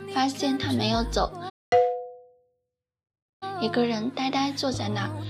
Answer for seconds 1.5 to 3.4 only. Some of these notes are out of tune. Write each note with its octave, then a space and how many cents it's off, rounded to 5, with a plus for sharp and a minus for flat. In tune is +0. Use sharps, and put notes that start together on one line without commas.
B4 +15 F5 +40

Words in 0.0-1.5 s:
发现他没有走，